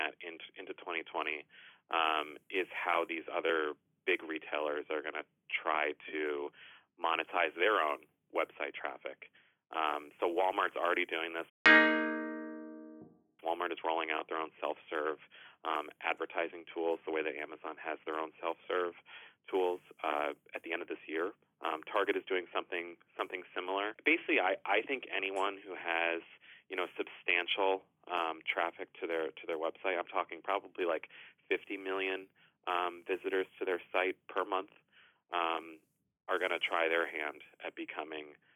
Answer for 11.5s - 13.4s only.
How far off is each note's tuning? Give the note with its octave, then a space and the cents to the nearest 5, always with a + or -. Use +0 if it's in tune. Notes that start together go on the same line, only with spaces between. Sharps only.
A#3 +0 D#4 +0 G#4 -25